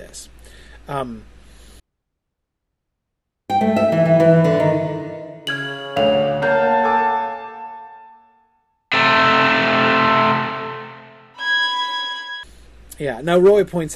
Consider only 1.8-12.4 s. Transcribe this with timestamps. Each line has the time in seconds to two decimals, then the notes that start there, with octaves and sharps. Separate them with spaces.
3.50 G5
3.61 A3
3.76 E5
3.92 E3
4.06 E3
4.20 E3
4.44 D3
4.60 D#3
5.47 C#3 F6 G#6 F#7
5.96 D2 D3 C#5 F5 F7
6.42 A#3 C#5 F5 F#5 A5 G6
6.83 A4 G#5 D6
8.93 C3 A3
11.37 B5 G#6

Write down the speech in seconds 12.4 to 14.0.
yeah, now Roy points